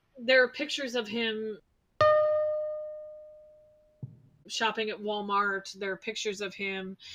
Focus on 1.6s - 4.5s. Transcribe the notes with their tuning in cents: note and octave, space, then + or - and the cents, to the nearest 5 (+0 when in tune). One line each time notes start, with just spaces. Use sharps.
D#5 -35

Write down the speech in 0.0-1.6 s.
there are pictures of him